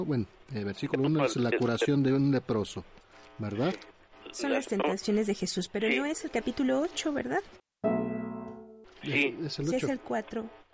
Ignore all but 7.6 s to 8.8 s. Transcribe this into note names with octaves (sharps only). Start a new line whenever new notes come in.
B1 A3 G#4 E5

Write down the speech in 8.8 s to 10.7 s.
Sí, es el, es el 4.